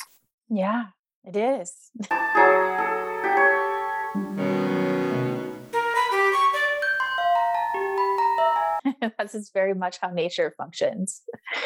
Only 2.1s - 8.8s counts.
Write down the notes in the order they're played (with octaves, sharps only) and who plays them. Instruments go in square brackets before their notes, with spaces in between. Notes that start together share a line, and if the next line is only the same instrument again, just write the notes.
[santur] A5 D6
F#3 G#4
A4
G4
C#5
[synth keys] G3 D4 F4
[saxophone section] B2 D#3 C#4
[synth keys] F#3 F#4 C#5
C3 A3 E5
D#4
[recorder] A#4
B5
G4
C#6
D5
[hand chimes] G6
C6
F5
A#5
A5
G4
B5
A#5
E5
G#5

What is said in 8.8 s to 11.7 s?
That's just very much how nature functions.